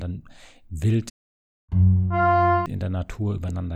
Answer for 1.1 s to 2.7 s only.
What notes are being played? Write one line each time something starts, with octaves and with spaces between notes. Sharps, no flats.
F#2
F4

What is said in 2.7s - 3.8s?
in der Natur übereinander